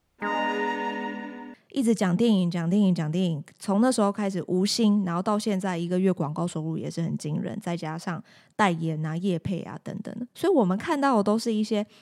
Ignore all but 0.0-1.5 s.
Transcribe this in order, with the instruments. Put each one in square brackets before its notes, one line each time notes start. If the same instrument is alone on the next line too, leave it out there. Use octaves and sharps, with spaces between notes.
[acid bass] G#3 [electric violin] B3 D4 [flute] A#5